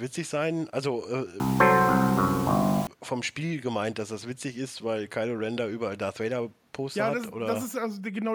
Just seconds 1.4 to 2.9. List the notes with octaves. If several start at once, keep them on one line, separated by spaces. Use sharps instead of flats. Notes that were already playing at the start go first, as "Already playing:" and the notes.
Already playing: C2
F#3 A4 C5
C2
F#2
G1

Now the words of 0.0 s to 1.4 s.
witzig sein? Also äh,